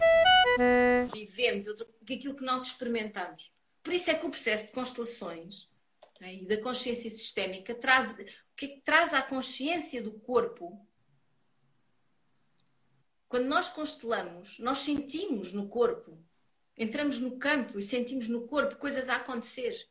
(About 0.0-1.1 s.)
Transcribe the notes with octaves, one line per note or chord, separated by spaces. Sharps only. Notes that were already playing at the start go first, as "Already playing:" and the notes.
E5
F#5
B4
B3